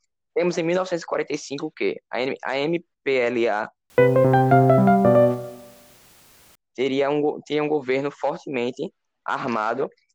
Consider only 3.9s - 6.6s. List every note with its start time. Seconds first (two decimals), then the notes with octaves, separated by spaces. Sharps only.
3.98 C3 B4
4.16 C5
4.24 C3
4.33 G5
4.51 C3 F5
4.70 E5
4.78 G3
4.87 F5
5.05 B2 D5
5.15 D5